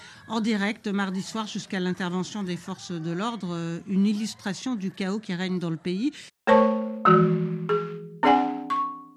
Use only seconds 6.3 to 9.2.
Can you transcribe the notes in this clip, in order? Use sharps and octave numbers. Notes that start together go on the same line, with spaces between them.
A3 A#4 C5 C#5 A5 C#6
E3 F3 G#3 F#4
G#4
C4 D4 G#4 D5 F#5 G#5
C#6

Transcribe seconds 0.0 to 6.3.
en direct mardi soir jusqu'à l'intervention des forces de l'ordre. Euh, une illustration du chaos qui règne dans le pays.